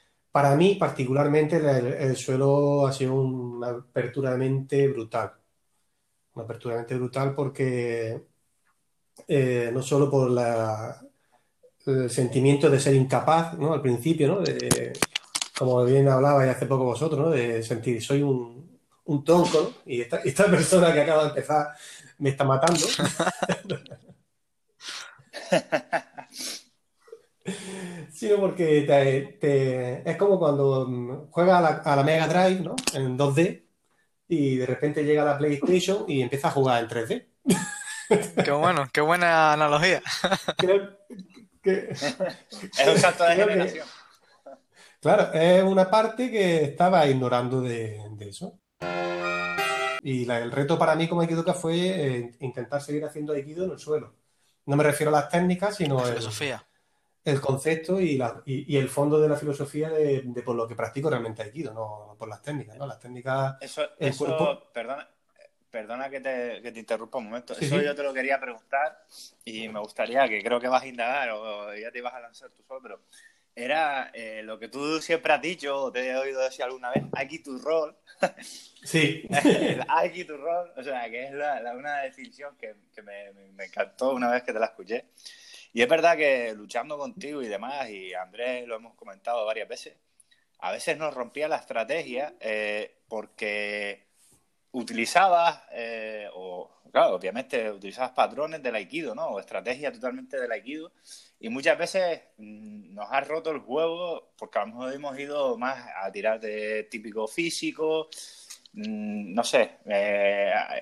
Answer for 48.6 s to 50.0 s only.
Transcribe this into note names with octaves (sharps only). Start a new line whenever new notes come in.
F2 F4
D#6 F6 A#6 D7
G4 E5 C7 D#7 F7